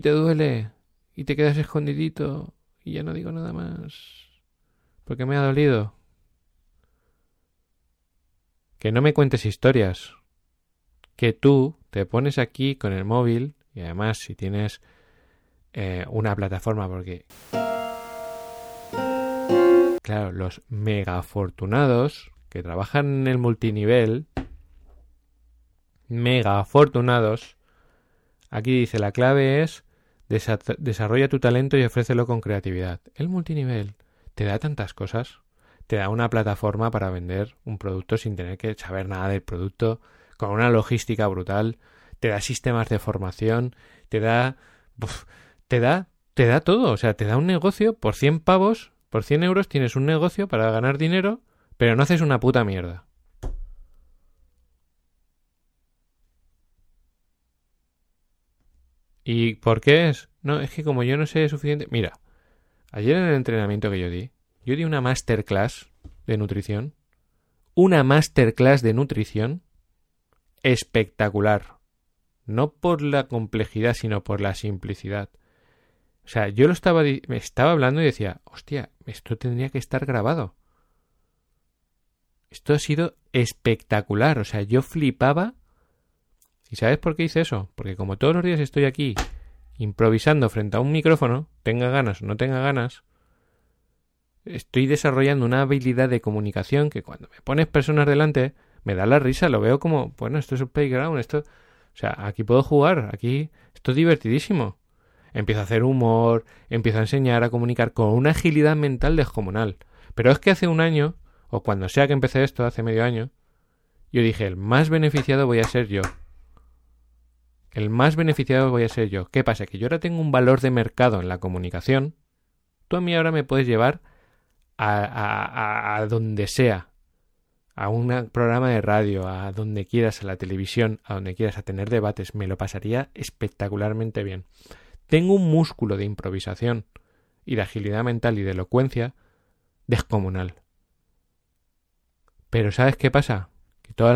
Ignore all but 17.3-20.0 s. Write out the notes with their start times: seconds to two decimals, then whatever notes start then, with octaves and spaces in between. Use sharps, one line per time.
17.53 A#3 E5 F5
18.93 C4 A#4
19.49 C4 C#4 F4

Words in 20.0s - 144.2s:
claro los mega afortunados que trabajan en el multinivel mega afortunados aquí dice la clave es desarrolla tu talento y ofrécelo con creatividad. El multinivel te da tantas cosas. Te da una plataforma para vender un producto sin tener que saber nada del producto, con una logística brutal. Te da sistemas de formación, te da... te da... Te da todo, o sea, te da un negocio por 100 pavos, por 100 euros tienes un negocio para ganar dinero, pero no haces una puta mierda. ¿Y por qué es? No, es que como yo no sé suficiente... Mira, ayer en el entrenamiento que yo di, yo di una masterclass de nutrición. Una masterclass de nutrición espectacular. No por la complejidad, sino por la simplicidad. O sea, yo lo estaba, me estaba hablando y decía, hostia, esto tendría que estar grabado. Esto ha sido espectacular. O sea, yo flipaba ¿Y sabes por qué hice eso? Porque como todos los días estoy aquí improvisando frente a un micrófono, tenga ganas o no tenga ganas, estoy desarrollando una habilidad de comunicación que cuando me pones personas delante me da la risa, lo veo como, bueno, esto es un playground, esto, o sea, aquí puedo jugar, aquí esto es divertidísimo. Empiezo a hacer humor, empiezo a enseñar a comunicar con una agilidad mental descomunal. Pero es que hace un año, o cuando sea que empecé esto, hace medio año, yo dije, el más beneficiado voy a ser yo el más beneficiado voy a ser yo. ¿Qué pasa? Que yo ahora tengo un valor de mercado en la comunicación. Tú a mí ahora me puedes llevar a, a, donde sea, a un programa de radio, a donde quieras, a la televisión, a donde quieras, a tener debates. Me lo pasaría espectacularmente bien. Tengo un músculo de improvisación y de agilidad mental y de elocuencia descomunal. Pero ¿sabes qué pasa? Que todas